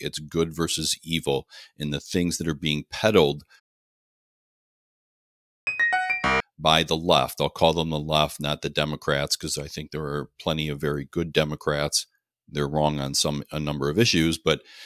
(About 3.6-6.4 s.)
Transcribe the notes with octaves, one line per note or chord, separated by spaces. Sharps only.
D#7
A#6
F#5
D7
C2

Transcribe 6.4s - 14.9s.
by the left. I'll call them the left, not the Democrats, because I think there are plenty of very good Democrats. They're wrong on some a number of issues, but